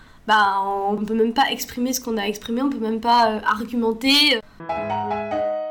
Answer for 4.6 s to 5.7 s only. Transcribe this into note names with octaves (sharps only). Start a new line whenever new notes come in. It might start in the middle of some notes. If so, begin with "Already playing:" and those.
Already playing: E3
E5 G#5
G#2
F#5 A#5
G#3
E5 G#5
D#4 D#5 F#5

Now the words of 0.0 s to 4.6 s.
bah, on peut même pas exprimer ce qu'on a exprimé, on peut même pas euh, argumenter,